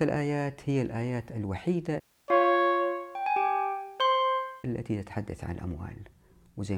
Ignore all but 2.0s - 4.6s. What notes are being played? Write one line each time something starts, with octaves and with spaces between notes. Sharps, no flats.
F4 C#5 F5
G5
G#5
G4 G5
C5 C6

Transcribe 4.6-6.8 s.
التي تتحدث عن الأموال. وزي